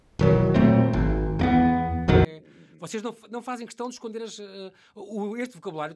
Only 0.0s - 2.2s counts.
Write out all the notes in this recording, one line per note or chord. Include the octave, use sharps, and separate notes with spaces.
E1 D#3 F#3
A#2 F#3 A3 C4
G#1
E2 A#3 B3
A#1 F2 D#3 F#3